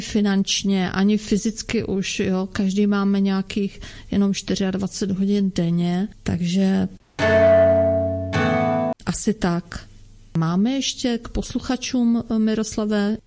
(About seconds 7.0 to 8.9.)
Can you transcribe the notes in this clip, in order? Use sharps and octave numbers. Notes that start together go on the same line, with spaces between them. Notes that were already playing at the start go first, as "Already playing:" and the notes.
F#2 F#3 A3
A2 E3 B3 E4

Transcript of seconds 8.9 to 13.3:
asi tak. Máme ještě k posluchačům, Miroslave,